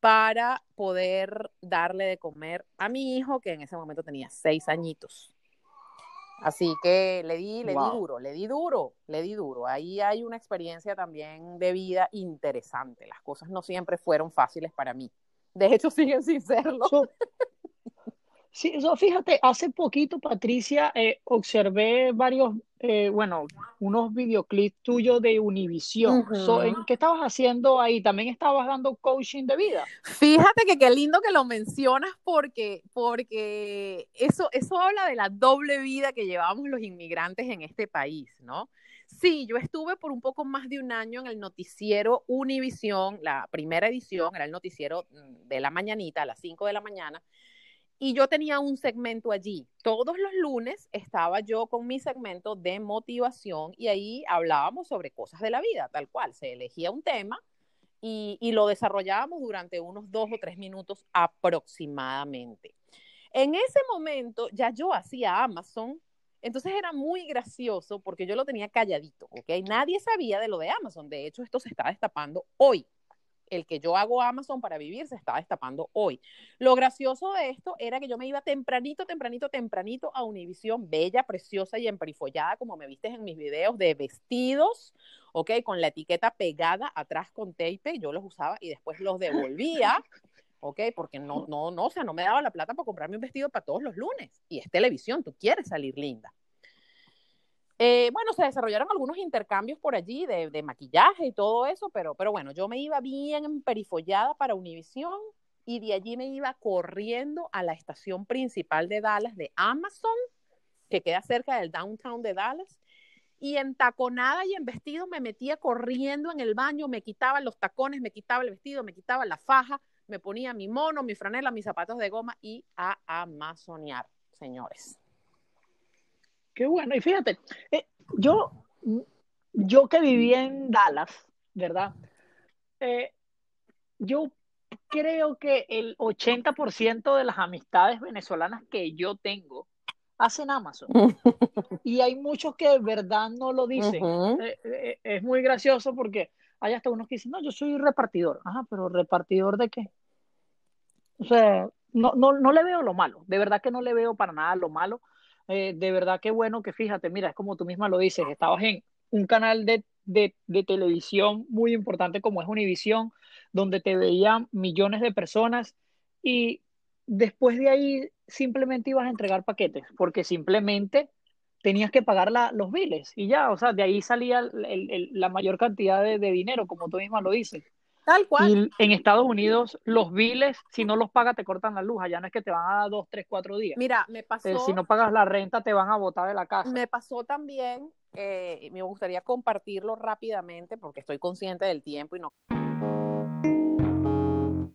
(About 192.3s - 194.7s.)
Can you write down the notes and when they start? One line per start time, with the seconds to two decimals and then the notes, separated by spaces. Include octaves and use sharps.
192.51 C#2 D#3 A#3
192.81 G#2
193.44 F#1 D#4
193.79 F2 C3
194.05 C#3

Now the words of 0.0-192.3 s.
para poder darle de comer a mi hijo, que en ese momento tenía seis añitos. Así que le di, le di duro, le di duro, le di duro. Ahí hay una experiencia también de vida interesante. Las cosas no siempre fueron fáciles para mí. De hecho, siguen sin serlo. Sí, fíjate, hace poquito, Patricia, eh, observé varios, eh, bueno, unos videoclips tuyos de Univision. ¿Qué estabas haciendo ahí? ¿También estabas dando coaching de vida? Fíjate que qué lindo que lo mencionas porque, porque eso, eso habla de la doble vida que llevamos los inmigrantes en este país, ¿no? Sí, yo estuve por un poco más de un año en el noticiero Univisión, la primera edición, era el noticiero mm, de la mañanita, a las 5 de la mañana, y yo tenía un segmento allí. Todos los lunes estaba yo con mi segmento de motivación y ahí hablábamos sobre cosas de la vida, tal cual. Se elegía un tema y, y lo desarrollábamos durante unos dos o tres minutos aproximadamente. En ese momento ya yo hacía Amazon, entonces era muy gracioso porque yo lo tenía calladito, ¿ok? Nadie sabía de lo de Amazon. De hecho, esto se está destapando hoy el que yo hago Amazon para vivir se estaba destapando hoy. Lo gracioso de esto era que yo me iba tempranito, tempranito, tempranito a Univisión, bella, preciosa y emperifollada, como me viste en mis videos de vestidos, ¿ok? Con la etiqueta pegada atrás con tape, yo los usaba y después los devolvía. ¿ok? Porque no, no, no, o sea, no me daba la plata para comprarme un vestido para todos los lunes. Y es televisión, tú quieres salir linda. Eh, bueno, se desarrollaron algunos intercambios por allí de, maquillaje y todo eso, pero, pero bueno, yo me iba bien perifollada para Univision y de allí me iba corriendo a la estación principal de Dallas de Amazon, que queda cerca del downtown de Dallas, y en taconada y en vestido me metía corriendo en el baño, me quitaba los tacones, me quitaba el vestido, me quitaba la faja, me ponía mi mono, mi franela, mis zapatos de goma y a amazonear, señores. Qué bueno. Y fíjate, eh, yo, yo que viví en Dallas, ¿verdad? Eh, yo creo que el 80% de las amistades venezolanas que yo tengo hacen Amazon. y hay muchos que de verdad no lo dicen. eh, es muy gracioso porque hay hasta unos que dicen, no, yo soy repartidor. Ajá, pero ¿repartidor de qué? O sea, no, no, no le veo lo malo. De verdad que no le veo para nada lo malo eh, de verdad que bueno que fíjate, mira, es como tú misma lo dices, estabas en un canal de, de, de televisión muy importante como es Univisión, donde te veían millones de personas y después de ahí simplemente ibas a entregar paquetes, porque simplemente tenías que pagar la, los biles y ya, o sea, de ahí salía el, el, la mayor cantidad de, de, dinero, como tú misma lo dices. Tal cual. Y en Estados Unidos, los biles, si no los pagas, te cortan la luz. Allá no es que te van a dar dos, tres, cuatro días. Mira, me pasó. Eh, si no pagas la renta, te van a botar de la casa. Me pasó también, eh, me gustaría compartirlo rápidamente porque estoy consciente del tiempo y no